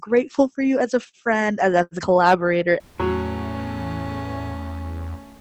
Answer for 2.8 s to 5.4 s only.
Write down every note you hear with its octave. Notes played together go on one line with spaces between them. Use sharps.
E2 A2 F#3 A3 C#4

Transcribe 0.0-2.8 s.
grateful for you as a friend, as, as a collaborator,